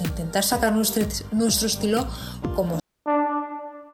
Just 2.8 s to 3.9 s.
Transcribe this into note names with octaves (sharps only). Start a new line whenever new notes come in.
D4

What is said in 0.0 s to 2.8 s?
intentar sacar nuestro, nuestro estilo como